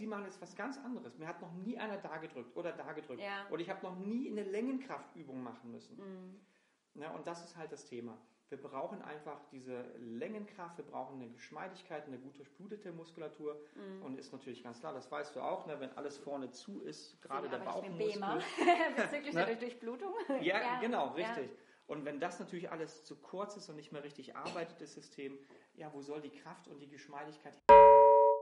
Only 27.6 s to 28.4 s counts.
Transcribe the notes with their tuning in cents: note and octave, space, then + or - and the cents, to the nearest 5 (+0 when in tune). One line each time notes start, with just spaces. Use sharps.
A4 +0 C#5 +40 A#5 +45